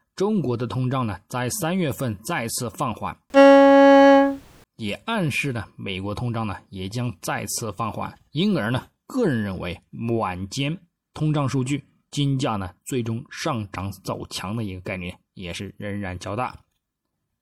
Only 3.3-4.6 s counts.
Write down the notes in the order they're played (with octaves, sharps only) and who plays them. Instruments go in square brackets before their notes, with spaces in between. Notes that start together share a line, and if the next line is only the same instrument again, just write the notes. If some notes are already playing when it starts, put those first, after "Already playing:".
[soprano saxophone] C#4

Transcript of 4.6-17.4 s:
也暗示呢美国通胀呢也将再次放缓，因而呢，个人认为晚间通胀数据，金价呢最终上涨走强的一个概率也是仍然较大。